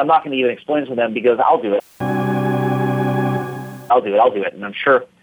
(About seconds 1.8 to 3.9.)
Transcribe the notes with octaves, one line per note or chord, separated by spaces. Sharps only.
C3 G3 D4 F#4 G#5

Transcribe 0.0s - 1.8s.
I'm not going to even explain to them because I'll do it.